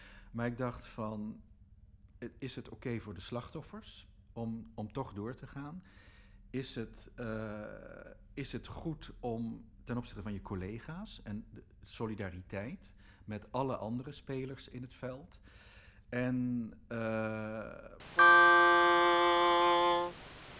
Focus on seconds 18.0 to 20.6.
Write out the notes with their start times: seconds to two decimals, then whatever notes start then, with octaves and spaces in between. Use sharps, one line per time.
18.19 F3 D6 G6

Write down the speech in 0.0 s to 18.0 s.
Maar ik dacht van, is het oké voor de slachtoffers om, om toch door te gaan? Is het, uh, is het goed om ten opzichte van je collega's en de solidariteit met alle andere spelers in het veld. En uh,